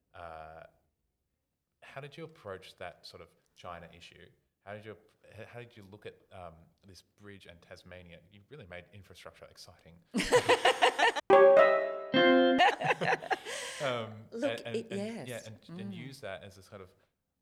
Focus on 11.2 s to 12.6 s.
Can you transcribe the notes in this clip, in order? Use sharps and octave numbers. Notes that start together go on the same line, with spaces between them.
G4 C#5
D#5 E5
C4 F4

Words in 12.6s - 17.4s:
um, Look, and, it- and- yes. yeah, and, and use that as a sort of